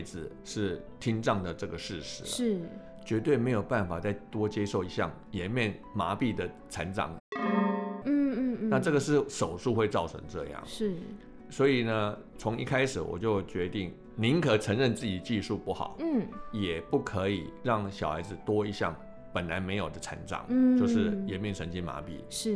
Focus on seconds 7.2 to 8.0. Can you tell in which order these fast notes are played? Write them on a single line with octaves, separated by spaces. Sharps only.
G#4 C4 A3 G4 G3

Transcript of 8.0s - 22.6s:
嗯嗯嗯，那这个是手术会造成这样。是，所以呢，从一开始我就决定，宁可承认自己技术不好，嗯，也不可以让小孩子多一项。本来没有的残障，嗯，就是颜面神经麻痹，是。